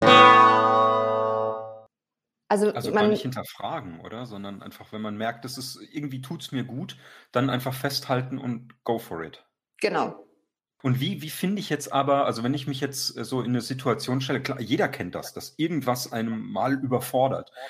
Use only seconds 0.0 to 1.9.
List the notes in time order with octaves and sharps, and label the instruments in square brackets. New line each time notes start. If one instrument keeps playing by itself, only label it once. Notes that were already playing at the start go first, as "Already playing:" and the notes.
[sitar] A2 B3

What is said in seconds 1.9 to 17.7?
Also, also man, gar nicht hinterfragen, oder? Sondern einfach, wenn man merkt, das ist irgendwie tut's mir gut, dann einfach festhalten und go for it. Genau. Und wie, wie finde ich jetzt aber, also wenn ich mich jetzt äh, so in eine Situation stelle, klar, jeder kennt das, dass irgendwas einem mal überfordert.